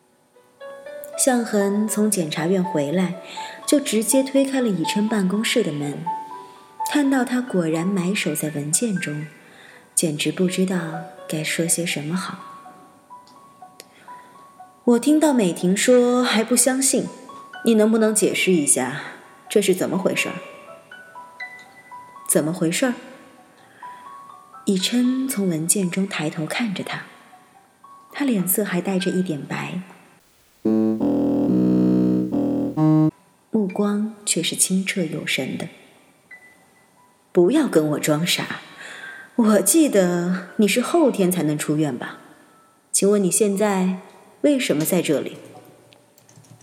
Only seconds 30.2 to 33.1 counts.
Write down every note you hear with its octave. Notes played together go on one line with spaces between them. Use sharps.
A2
E1
B1
E1
D#3